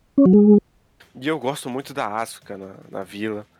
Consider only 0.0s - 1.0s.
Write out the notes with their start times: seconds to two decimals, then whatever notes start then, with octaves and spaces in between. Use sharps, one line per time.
0.18 C#4
0.26 F#3
0.33 G#3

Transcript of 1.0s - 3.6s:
E eu gosto muito da Asuka na, na vila.